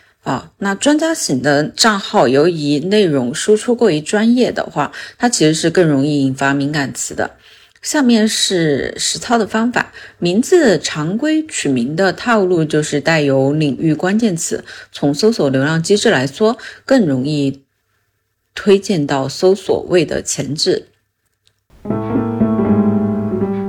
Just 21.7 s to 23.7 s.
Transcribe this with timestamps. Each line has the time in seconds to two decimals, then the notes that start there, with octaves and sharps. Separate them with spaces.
21.85 G#3
21.90 A2 A3
22.10 A#3
22.15 A2 A3
22.40 A2 A3
22.58 G3
22.65 G#2 G#3
23.31 F#3
23.41 G3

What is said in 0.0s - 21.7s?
啊。那专家型的账号，由于内容输出过于专业的话，它其实是更容易引发敏感词的。下面是实操的方法。名字常规取名的套路就是带有领域关键词，从搜索流量机制来说，更容易推荐到搜索位的前置。